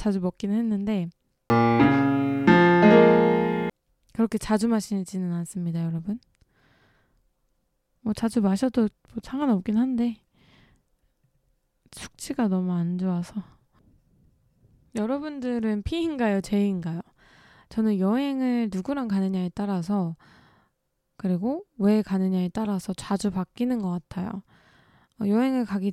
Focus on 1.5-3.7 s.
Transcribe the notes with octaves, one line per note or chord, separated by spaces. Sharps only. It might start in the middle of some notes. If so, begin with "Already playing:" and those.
Already playing: A#2
C#3
F3
G#3
A#3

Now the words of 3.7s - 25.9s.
그렇게 자주 마시지는 않습니다, 여러분. 뭐 자주 마셔도 뭐 상관없긴 한데 숙취가 너무 안 좋아서 여러분들은 P인가요, J인가요? 저는 여행을 누구랑 가느냐에 따라서 그리고 왜 가느냐에 따라서 자주 바뀌는 것 같아요. 어, 여행을 가기